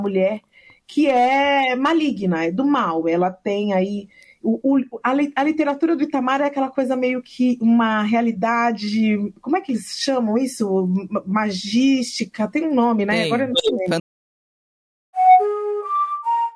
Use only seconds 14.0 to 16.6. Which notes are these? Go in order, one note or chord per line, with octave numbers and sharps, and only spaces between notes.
F#5
G#4
D6
A#5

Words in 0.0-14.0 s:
mulher que é maligna, é do mal. Ela tem aí. O, o, a, a, literatura do Itamar é aquela coisa meio que uma realidade. Como é que eles chamam isso? Magística? Tem um nome, né? Agora não lembro, né?